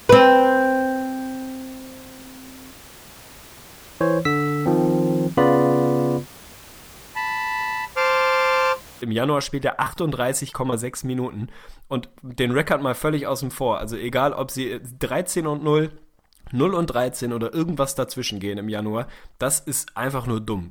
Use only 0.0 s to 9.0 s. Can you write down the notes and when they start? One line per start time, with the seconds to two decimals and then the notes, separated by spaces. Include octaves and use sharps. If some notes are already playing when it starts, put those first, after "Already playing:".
0.09 C4 B4
4.01 E3 C5 C#5
4.25 D3 E6 B6
4.66 D#3 F3 C4
5.37 C#3 B3 F4 B4 D5 B5
7.16 A5 B5
7.97 C5 A5 C6 D6 F6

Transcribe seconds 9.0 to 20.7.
Im Januar spielt er 38,6 Minuten und den Rekord mal völlig außen vor. Also egal, ob sie 13 und 0 0 und 13 oder irgendwas dazwischen gehen im Januar, das ist einfach nur dumm.